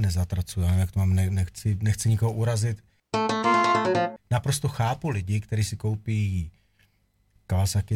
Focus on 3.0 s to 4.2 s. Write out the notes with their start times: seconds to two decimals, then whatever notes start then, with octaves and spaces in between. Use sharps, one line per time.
3.14 A3
3.29 A3
3.44 A#3 F4
3.54 A3
3.64 A3
3.75 A3
3.85 F#3
3.95 F3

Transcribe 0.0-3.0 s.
nezatracuju, já jak to mám, ne, nechci, nechci nikoho urazit,